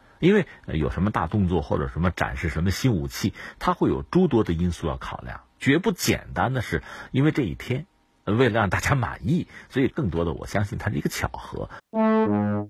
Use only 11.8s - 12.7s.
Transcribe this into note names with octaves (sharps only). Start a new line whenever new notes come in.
A3
G#2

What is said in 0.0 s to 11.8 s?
因为有什么大动作或者什么展示什么新武器，它会有诸多的因素要考量，绝不简单的是因为这一天，为了让大家满意，所以更多的我相信它是一个巧合。